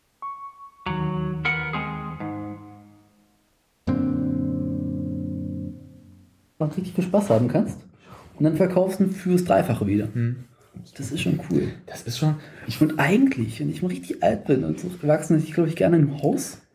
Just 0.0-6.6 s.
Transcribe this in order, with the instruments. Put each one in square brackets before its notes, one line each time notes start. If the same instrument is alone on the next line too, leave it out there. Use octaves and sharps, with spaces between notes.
[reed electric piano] C#6
[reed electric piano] D#2 D#3 [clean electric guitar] F#3
[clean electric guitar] B3 A#4 F#5
G#3 C4 G#4
G#2
[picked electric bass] F#2 A#2 D3 C4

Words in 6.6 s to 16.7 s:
lang richtig viel Spaß haben kannst und dann verkaufst du ihn fürs Dreifache wieder. Hm. Das ist schon cool. Das ist schon, ich Und eigentlich, wenn ich mal richtig alt bin und so erwachsen, ich glaube ich gerne ein Haus